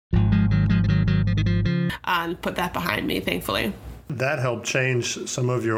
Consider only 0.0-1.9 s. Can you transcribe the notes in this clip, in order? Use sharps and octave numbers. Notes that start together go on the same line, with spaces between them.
G#1 G#2 F3
F3 G#3
D#3 F#3
F3 G#3
F3
D#3 F#3
D#3 F#3
F3
D#3
F3
C#3 F3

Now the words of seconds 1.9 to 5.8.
uh, and put that behind me, thankfully that helped change some of your